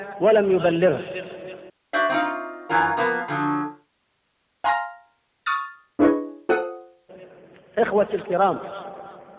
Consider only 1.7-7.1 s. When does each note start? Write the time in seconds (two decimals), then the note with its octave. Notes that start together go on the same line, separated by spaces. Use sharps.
1.93 F#4 C5 D5 E5
2.09 C4 D#4 F4
2.69 F#2 E3 C#4 F4 A#4
2.97 F3 A#3 B3 F4
3.28 D3 F3 F#3
4.64 F5 G#5 A#5 C6 F6 A#6
5.46 C#6 D#6 F6 A6
5.99 D4 E4 G#4 B4 C#5 D#5
6.49 F4 A4 C5 F#5 D#6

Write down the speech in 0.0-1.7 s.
ولم يبلغه.